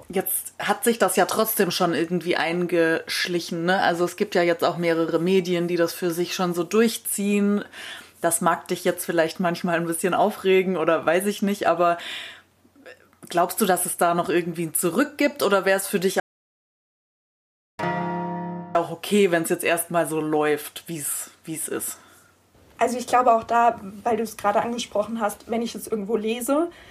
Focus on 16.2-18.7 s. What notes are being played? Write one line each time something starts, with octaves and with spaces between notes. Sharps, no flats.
G#2 F3